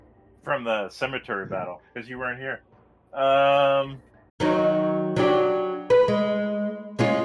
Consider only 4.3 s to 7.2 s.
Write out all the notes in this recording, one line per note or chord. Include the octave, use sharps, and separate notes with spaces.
D#3 F#3 D#4
F#3 D4 G4
B4
G#3
G#3 C#4 F4